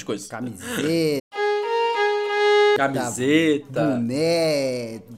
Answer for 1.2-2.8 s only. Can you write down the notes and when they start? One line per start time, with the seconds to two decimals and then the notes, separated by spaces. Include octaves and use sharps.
1.34 G#4
1.66 A#4
1.97 G#4
2.29 G#4